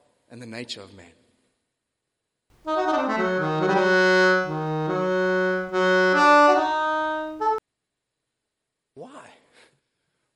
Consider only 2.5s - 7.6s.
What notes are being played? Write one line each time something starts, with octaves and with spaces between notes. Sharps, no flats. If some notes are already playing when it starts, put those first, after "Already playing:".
D#4
F#4
D#4
D4
C4
A3
F#3
D#3
F#3
G3
F#3
D#3
F#3
F#3
D4
F#4
D#4
A4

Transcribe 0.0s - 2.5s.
and the nature of man.